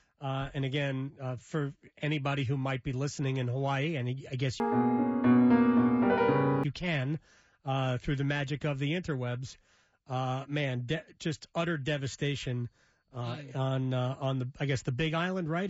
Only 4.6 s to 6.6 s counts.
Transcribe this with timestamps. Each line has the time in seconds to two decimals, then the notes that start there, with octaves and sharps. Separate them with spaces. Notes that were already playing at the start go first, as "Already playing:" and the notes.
Already playing: A#3 G#4
4.72 B2
4.98 C#4
5.24 B2
5.50 A#3
5.77 B2
6.02 G3 A#4
6.10 B4
6.18 A#4
6.28 C#3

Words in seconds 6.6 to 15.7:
you can, uh, through the magic of the interwebs, uh, man, de- just utter devastation uh, on uh, on the I guess the Big Island, right?